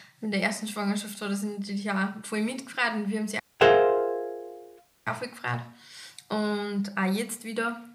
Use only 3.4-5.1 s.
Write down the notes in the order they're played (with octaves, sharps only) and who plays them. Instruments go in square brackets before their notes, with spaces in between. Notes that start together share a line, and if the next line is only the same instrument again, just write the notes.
[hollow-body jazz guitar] F4 G#4 A#4 C5 E5 F#5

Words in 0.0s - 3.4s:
in der ersten Schwangerschaft hat er sich natürlich auch voll mitgefreut und wir haben sie